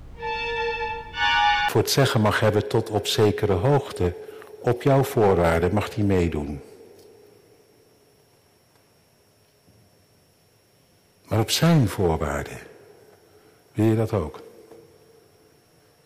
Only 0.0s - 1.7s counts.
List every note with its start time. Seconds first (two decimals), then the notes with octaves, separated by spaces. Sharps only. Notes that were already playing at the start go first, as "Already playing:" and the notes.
0.19 A#4 A5
1.15 G#5 A#5 C#6 D6 F#6 A6